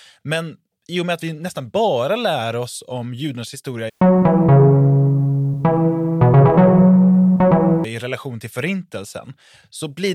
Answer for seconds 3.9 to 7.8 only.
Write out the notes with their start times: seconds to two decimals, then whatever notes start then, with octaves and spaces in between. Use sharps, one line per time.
4.01 F#3
4.25 E3
4.49 C#3
5.65 E3
6.21 B2
6.34 C#3
6.45 E3
6.57 F#3
7.40 F#3
7.51 E3